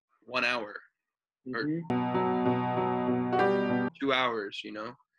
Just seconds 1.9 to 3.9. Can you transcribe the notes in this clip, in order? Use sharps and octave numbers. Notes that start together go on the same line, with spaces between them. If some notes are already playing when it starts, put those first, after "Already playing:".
Already playing: B2 F#3
F#3
B2
F#3
B2
F#4
G3 G4
B2